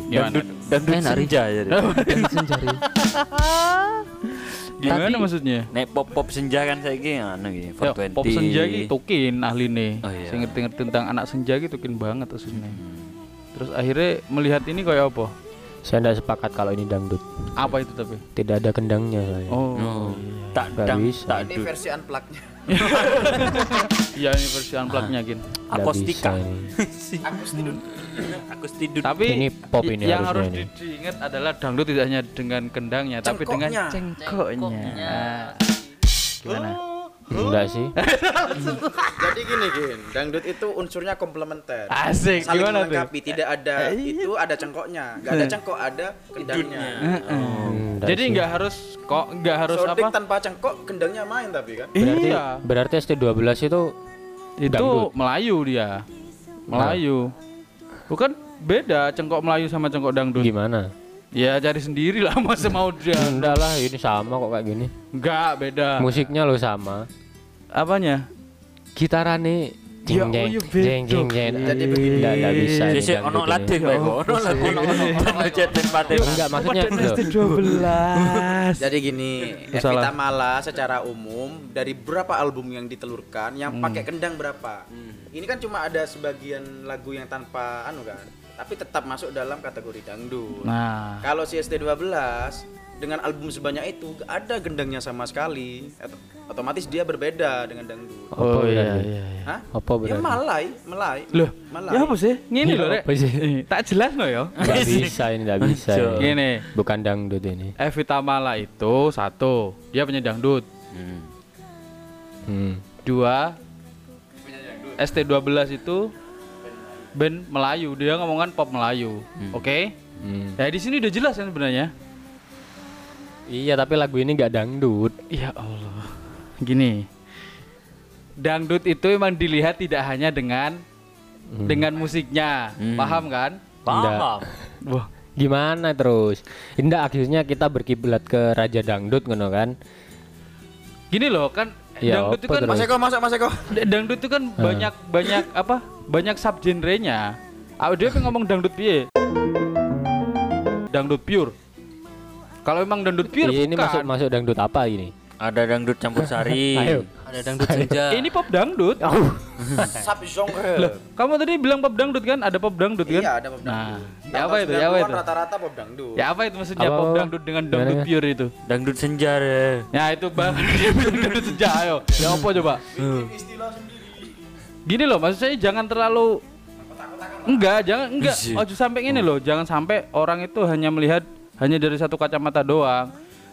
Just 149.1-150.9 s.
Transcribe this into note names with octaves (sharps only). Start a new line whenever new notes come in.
E2 C5
E3
A#4
E3
C5
E3
E2 E5
C#3
E2 G5
A#3
F2 G5
E3 F5
G#3 C5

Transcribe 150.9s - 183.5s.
Dangdut pure. Kalau emang dangdut pure Iya, ini bukan. masuk masuk dangdut apa ini? Ada dangdut campur sari. Ayo. Ada dangdut senja Ini pop dangdut. Sub genre. Kamu tadi bilang pop dangdut kan? Ada pop dangdut kan? Iya, ada pop Nah, dangdut. ya apa itu? Ya apa 90-an itu? Rata-rata pop dangdut. Ya apa itu maksudnya Apa, pop dangdut dengan dangdut gimana? pure itu? Dangdut senja deh. Ya itu bang dia bilang dangdut senja ayo. Ya apa coba? Gini loh, maksud saya jangan terlalu Enggak, jangan enggak. Ojo sampai ini loh, jangan sampai orang itu hanya melihat hanya dari satu kacamata doang.